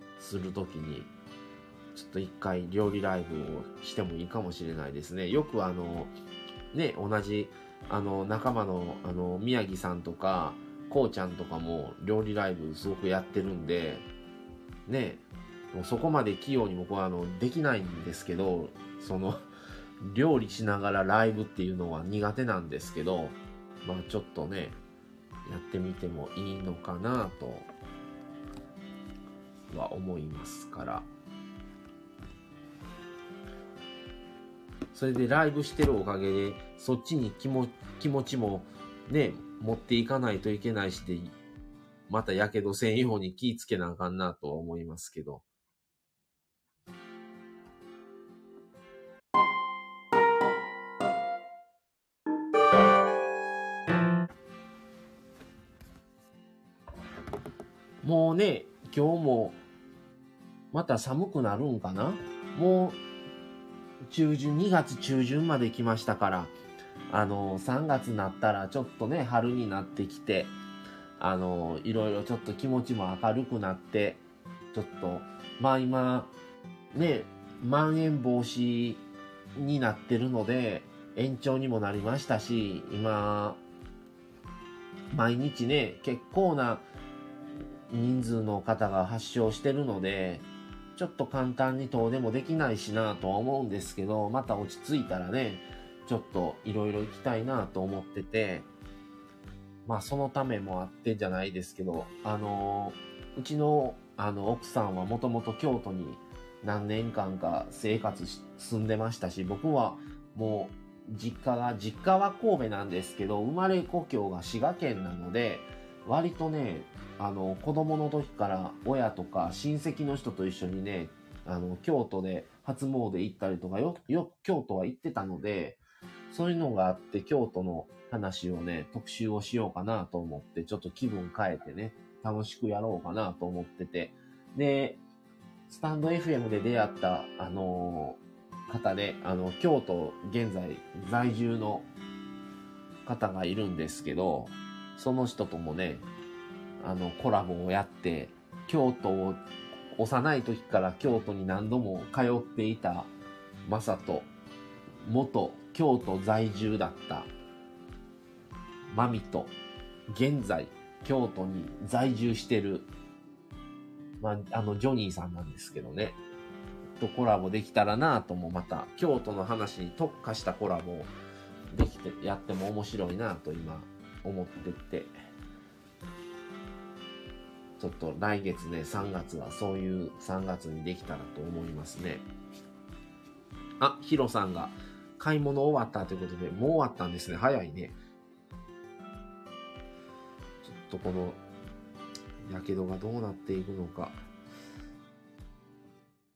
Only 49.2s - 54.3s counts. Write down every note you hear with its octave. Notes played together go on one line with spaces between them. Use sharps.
C6
A#4
B5
F5
D#4
A4 D5 G5
G3 C5 F5 F#5 C#6
G#5
E3 F3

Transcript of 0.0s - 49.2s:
するときに、ちょっと一回料理ライブをしてもいいかもしれないですね。よくあの、ね、同じ、あの、仲間の、あの、宮城さんとか、こうちゃんとかも料理ライブすごくやってるんで、ね、もうそこまで器用に僕はあの、できないんですけど、その、料理しながらライブっていうのは苦手なんですけど、まあちょっとね、やってみてもいいのかなとは思いますから。それでライブしてるおかげで、そっちに気も気持ちもね、持っていかないといけないしで、またやけどせんように気ぃつけなあかんなとは思いますけど。